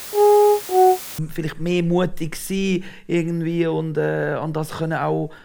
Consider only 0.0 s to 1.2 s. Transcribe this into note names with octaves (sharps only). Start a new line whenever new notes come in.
G#4
F#4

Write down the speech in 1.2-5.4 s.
vielleicht mehr mutig sein irgendwie und äh, an das können auch